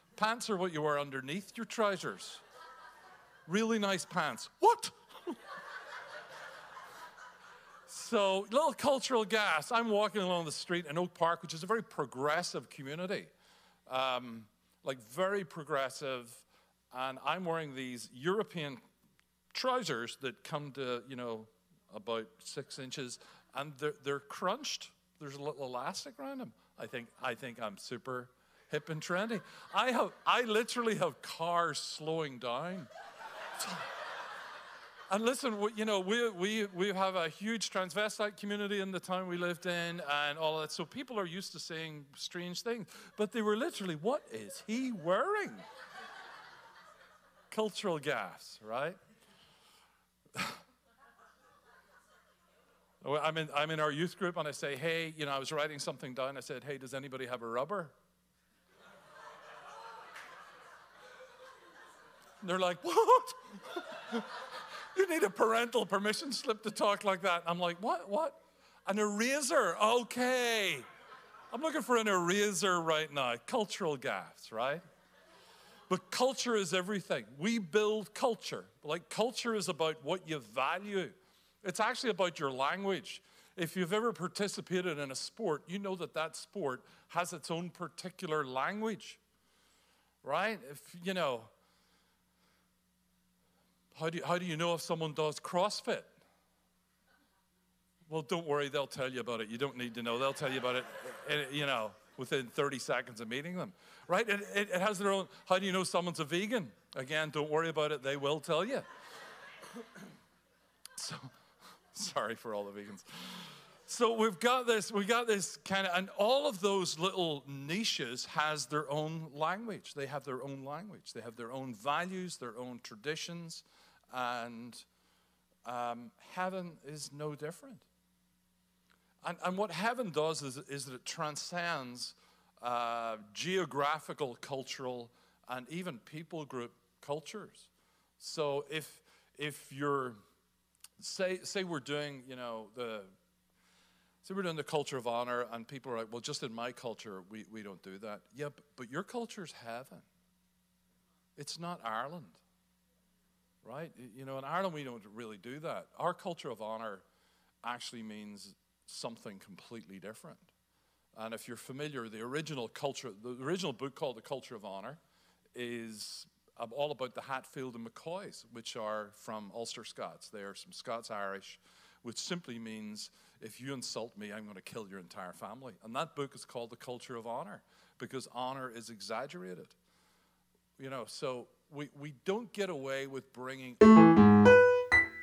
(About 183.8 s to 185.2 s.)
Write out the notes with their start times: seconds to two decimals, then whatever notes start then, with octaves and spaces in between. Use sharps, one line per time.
183.81 A3
183.96 E3
184.17 G#2
184.45 B4
184.92 B6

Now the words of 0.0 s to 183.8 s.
Pants are what you wear underneath your trousers. Really nice pants. What? So, little cultural gas. I'm walking along the street in Oak Park, which is a very progressive community. Um, like, very progressive. And I'm wearing these European trousers that come to, you know, about six inches, and they're, they're crunched there's a little elastic around them. I think, I think I'm super hip and trendy. I, have, I literally have cars slowing down. And listen, we, you know, we, we, we have a huge transvestite community in the town we lived in and all that. So people are used to saying strange things. But they were literally, what is he wearing? Cultural gas, right? I'm in, I'm in our youth group and I say, hey, you know, I was writing something down. I said, hey, does anybody have a rubber? And they're like, what? you need a parental permission slip to talk like that. I'm like, what? What? An eraser? Okay. I'm looking for an eraser right now. Cultural gaps, right? But culture is everything. We build culture. Like, culture is about what you value. It's actually about your language. If you've ever participated in a sport, you know that that sport has its own particular language, right? If, you know, how do you, how do you know if someone does CrossFit? Well, don't worry, they'll tell you about it. You don't need to know. They'll tell you about it, eh, you know, within 30 seconds of meeting them, right? It, it, it has their own, how do you know someone's a vegan? Again, don't worry about it. They will tell you. so, Sorry for all the vegans. So we've got this, we got this kind of, and all of those little niches has their own language. They have their own language. They have their own values, their own traditions, and um, heaven is no different. And, and what heaven does is, is that it transcends uh, geographical, cultural, and even people group cultures. So if if you're say, say we're doing, you know, the, say we're doing the culture of honor, and people are like, well, just in my culture, we, we don't do that. Yeah, but, but your culture's heaven. It's not Ireland, right? You know, in Ireland, we don't really do that. Our culture of honor actually means something completely different. And if you're familiar, the original culture, the original book called The Culture of Honor is all about the Hatfield and McCoys, which are from Ulster Scots. They are some Scots Irish, which simply means if you insult me, I'm going to kill your entire family. And that book is called The Culture of Honor because honor is exaggerated. You know, so we, we don't get away with bringing